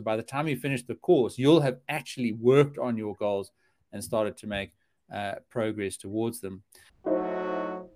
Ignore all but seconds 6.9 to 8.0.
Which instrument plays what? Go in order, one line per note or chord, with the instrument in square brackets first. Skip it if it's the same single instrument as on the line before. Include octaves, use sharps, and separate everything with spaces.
[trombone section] F#3 A3 F#4 [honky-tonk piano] D#4 E4 C5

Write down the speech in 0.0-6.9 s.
So by the time you finish the course, you'll have actually worked on your goals and started to make uh, progress towards them.